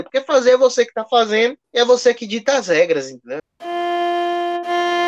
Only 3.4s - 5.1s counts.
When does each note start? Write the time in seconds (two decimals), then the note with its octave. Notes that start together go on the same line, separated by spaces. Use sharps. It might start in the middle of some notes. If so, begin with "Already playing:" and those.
3.65 F4
4.66 F4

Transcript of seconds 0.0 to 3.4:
Porque fazer é você que está fazendo e é você que dita as regras, entendeu?